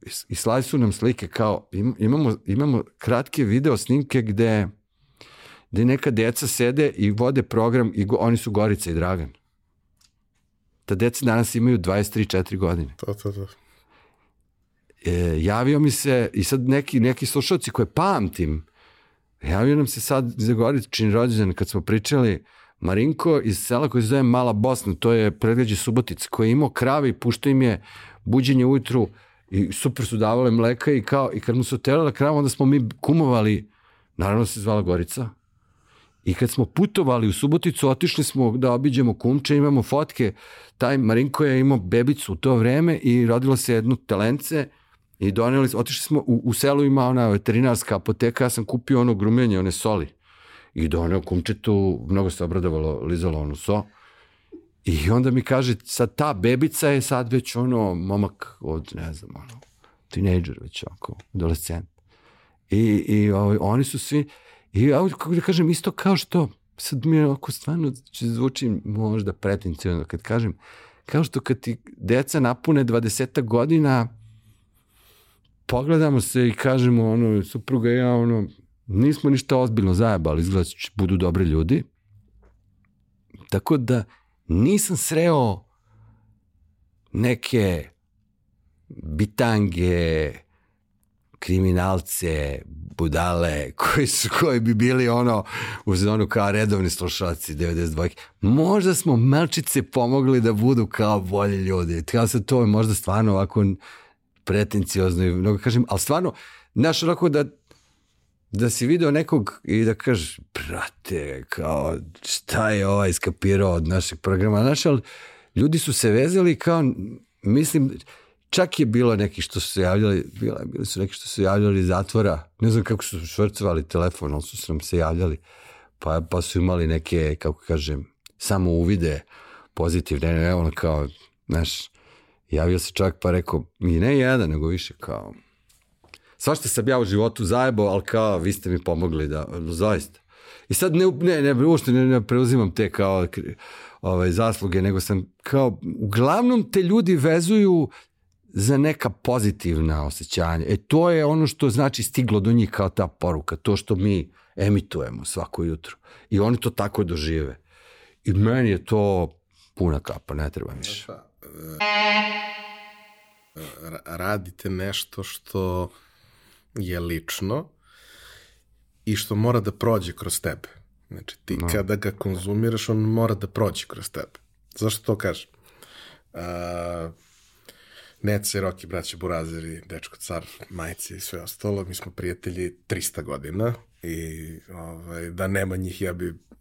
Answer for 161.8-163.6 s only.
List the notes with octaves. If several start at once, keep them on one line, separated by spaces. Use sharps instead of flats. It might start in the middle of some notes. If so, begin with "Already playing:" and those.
Already playing: G#3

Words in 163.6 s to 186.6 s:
radite nešto što je lično i što mora da prođe kroz tebe. Znači, ti no. kada ga konzumiraš, on mora da prođe kroz tebe. Zašto to kažem? Uh, Nece, Roki, braće Burazeri, Dečko Car, majice i sve ostalo, mi smo prijatelji 300 godina i ovaj, da nema njih ja bi